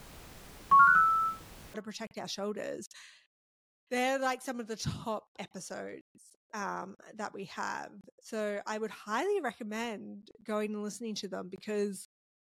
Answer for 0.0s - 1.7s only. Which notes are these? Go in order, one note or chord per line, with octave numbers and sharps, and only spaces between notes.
C#6
F6
F#6
E6